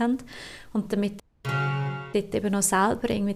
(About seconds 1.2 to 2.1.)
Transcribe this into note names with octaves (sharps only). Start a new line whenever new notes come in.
C#3 F#3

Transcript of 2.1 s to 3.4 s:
du dort eben noch selber irgendwie